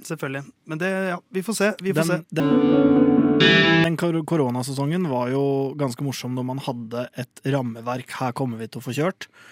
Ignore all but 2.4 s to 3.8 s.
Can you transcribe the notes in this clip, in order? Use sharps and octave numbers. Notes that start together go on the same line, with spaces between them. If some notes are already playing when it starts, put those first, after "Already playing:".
Already playing: D3 C#4
B3
B3
C#4
B3
A3
E3 G3
E3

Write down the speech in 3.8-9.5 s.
den koronasesongen var jo ganske morsom når man hadde et rammeverk. Her kommer vi til å få kjørt.